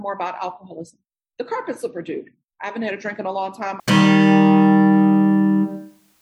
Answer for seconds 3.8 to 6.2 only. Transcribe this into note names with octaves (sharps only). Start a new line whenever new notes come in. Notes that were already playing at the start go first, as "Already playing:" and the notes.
D#3 G3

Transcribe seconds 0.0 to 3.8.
more about alcoholism. The carpet slipper dude. I haven't had a drink in a long time.